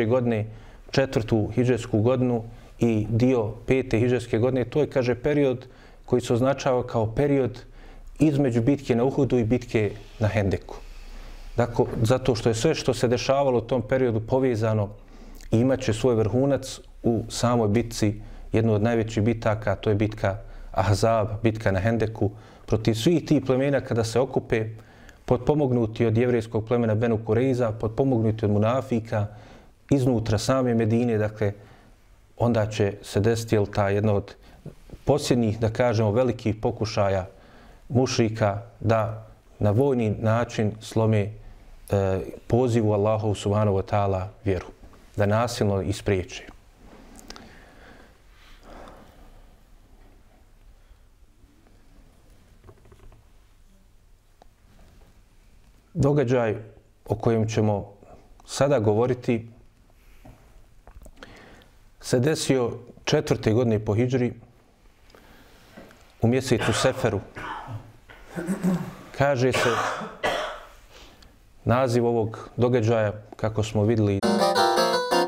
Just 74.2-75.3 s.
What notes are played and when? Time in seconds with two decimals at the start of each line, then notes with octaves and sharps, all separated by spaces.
74.23 A#2 F#3 G#3
74.39 F3 G3 D5 D#5
74.55 E4 F4 G4 A#4 B4
74.76 F3 A#3 G#4 C5 C#5 E5
74.93 B4
75.11 F3 B3 C#4 D#4 F4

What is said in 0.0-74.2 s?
godine, četvrtu hijđarsku godinu i dio pete hijđarske godine, to je, kaže, period koji se označava kao period između bitke na Uhudu i bitke na Hendeku. Dakle, zato što je sve što se dešavalo u tom periodu povezano i imaće svoj vrhunac u samoj bitci, jednu od najvećih bitaka, to je bitka Ahzab, bitka na Hendeku, protiv svih tih plemena kada se okupe, podpomognuti od jevrijskog plemena Benu Kureiza, podpomognuti od Munafika, iznutra same Medine, dakle, onda će se desiti ta jedna od posljednjih, da kažemo, velikih pokušaja mušrika da na vojni način slome e, pozivu Allahu subhanahu wa ta'ala vjeru, da nasilno ispriječe. Događaj o kojem ćemo sada govoriti se desio četvrte godine po Hidžri u mjesecu Seferu. Kaže se naziv ovog događaja, kako smo vidjeli,